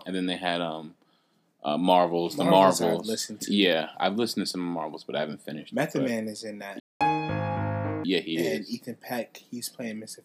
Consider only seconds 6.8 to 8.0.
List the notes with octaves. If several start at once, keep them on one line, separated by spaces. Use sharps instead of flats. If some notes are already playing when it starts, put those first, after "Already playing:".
D#3 G#5
G#1
G#1
D#3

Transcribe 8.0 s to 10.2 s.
Yeah, he and is. Ethan Peck, he's playing Mr.